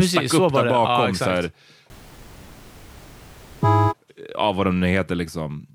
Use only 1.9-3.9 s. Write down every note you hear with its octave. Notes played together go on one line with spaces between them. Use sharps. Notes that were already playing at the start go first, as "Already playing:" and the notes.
G#2 E4 G#4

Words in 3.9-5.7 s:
ja vad de nu heter liksom.